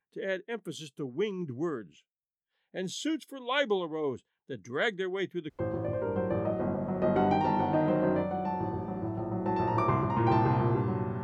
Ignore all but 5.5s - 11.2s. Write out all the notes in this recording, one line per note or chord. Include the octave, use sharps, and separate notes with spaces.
A1 C5
A1
A1 D5
C5
G2 A#4
F#3 C5
A1 D5
F#3 D#5
G1
G1
F#3
G1 D#5
G2 F#5
D#3 G5
A#5
G1 A5
G1 F#5
D#3 D#5
F#3 C5
F#2 C5
F#3 D5
F#3 F#5
F#3 A5
A1
A1
F#3
A2
A#1
F#3
F#3 A5
A#1 A5
A#5
A2 D6
C2 C6
C2
A#5
A#2
G5
C2 A5
C2
A#2
G2
F#3